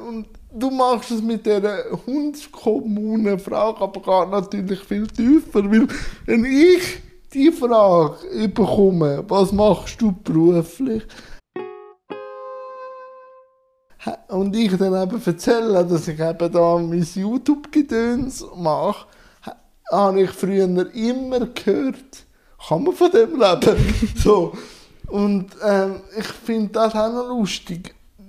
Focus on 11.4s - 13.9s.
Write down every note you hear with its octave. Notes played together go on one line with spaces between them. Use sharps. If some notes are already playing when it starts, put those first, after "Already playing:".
F#4 G#4
G#4 C5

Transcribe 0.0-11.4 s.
Und du machst es mit dieser hundskommunen Frage, aber gar natürlich viel tiefer, weil wenn ich die Frage bekomme, was machst du beruflich,